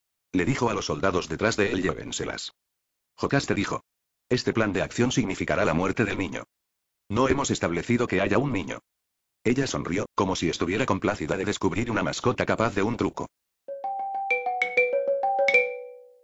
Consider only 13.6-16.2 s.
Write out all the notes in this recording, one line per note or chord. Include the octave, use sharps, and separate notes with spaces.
C#5
G5
G5
G5
B4 D7
F#5
B4 C#7
B4 D7
C#5
C#5
G5
C#5
C#7
B4 D7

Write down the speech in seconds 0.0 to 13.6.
Le dijo a los soldados detrás de él llévenselas. Jocaste dijo. Este plan de acción significará la muerte del niño. No hemos establecido que haya un niño. Ella sonrió, como si estuviera complacida de descubrir una mascota capaz de un truco.